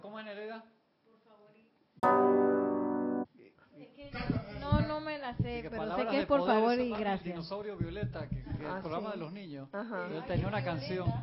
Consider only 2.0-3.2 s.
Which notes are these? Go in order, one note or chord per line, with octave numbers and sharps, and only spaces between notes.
G2 B2 F#3 B3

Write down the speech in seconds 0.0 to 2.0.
¿Cómo es Nereida?